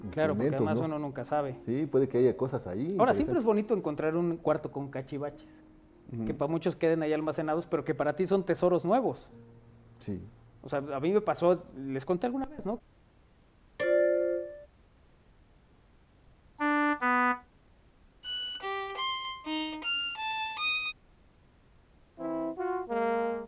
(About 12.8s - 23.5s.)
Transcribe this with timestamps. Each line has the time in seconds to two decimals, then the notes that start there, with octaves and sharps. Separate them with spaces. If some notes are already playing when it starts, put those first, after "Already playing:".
13.80 F4 C5 D5
16.60 D4
17.01 B3
18.25 F#6
18.62 G4
18.96 C6
19.45 D#4
19.84 F6
20.17 A5
20.59 D#6
22.19 E3 C4 E4
22.57 F4 F#4
22.88 G#3 A#3